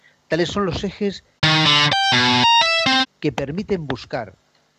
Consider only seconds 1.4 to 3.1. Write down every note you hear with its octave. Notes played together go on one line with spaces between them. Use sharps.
D#3
D3
G5
B2
A#5
E5
C4